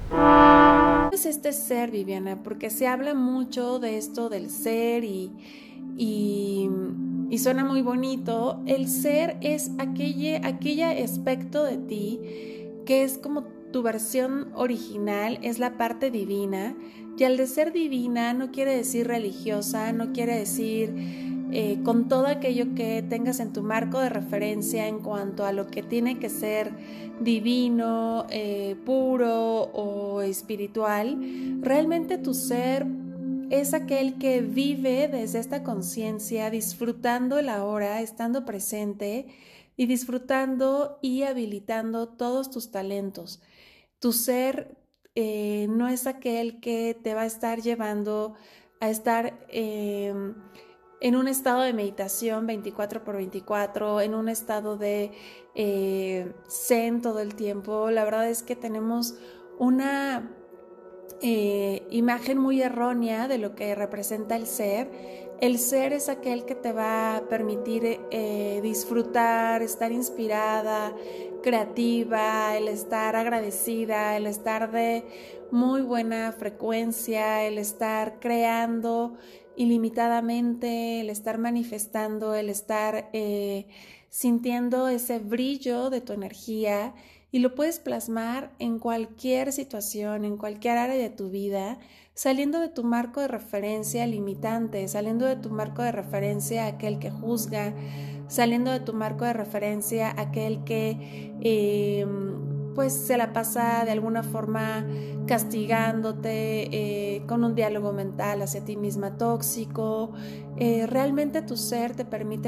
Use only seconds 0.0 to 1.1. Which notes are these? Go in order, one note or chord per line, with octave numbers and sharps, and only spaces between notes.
E3 D4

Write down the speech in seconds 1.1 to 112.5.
es este ser, Viviana? Porque se habla mucho de esto del ser y y, suena muy bonito, el ser es aquel, aquella aspecto de ti que es como tu versión original, es la parte divina. Y al de ser divina no quiere decir religiosa, no quiere decir eh, con todo aquello que tengas en tu marco de referencia en cuanto a lo que tiene que ser divino, eh, puro o espiritual. Realmente tu ser es aquel que vive desde esta conciencia, disfrutando el ahora, estando presente y disfrutando y habilitando todos tus talentos. Tu ser eh, no es aquel que te va a estar llevando a estar em, en un estado de meditación 24 por 24, en un estado de eh, zen todo el tiempo. La verdad es que tenemos una eh, imagen muy errónea de lo que representa el ser. El ser es aquel que te va a permitir eh, disfrutar, estar inspirada, creativa, el estar agradecida, el estar de muy buena frecuencia, el estar creando ilimitadamente, el estar manifestando, el estar eh, sintiendo ese brillo de tu energía y lo puedes plasmar en cualquier situación, en cualquier área de tu vida, saliendo de tu marco de referencia limitante, saliendo de tu marco de referencia aquel que juzga, saliendo de tu marco de referencia aquel que... Eh, pues se la pasa de alguna forma castigándote, eh, con un diálogo mental hacia ti misma tóxico. Eh, realmente tu ser te permite